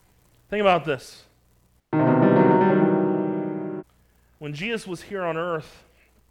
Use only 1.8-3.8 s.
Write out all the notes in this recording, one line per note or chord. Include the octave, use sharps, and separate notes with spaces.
D#3
C3
B2 D#3
E3 G3
D#3 F#3
F#3
G3
D#3 F#3
E3 G3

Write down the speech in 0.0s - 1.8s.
Think about this.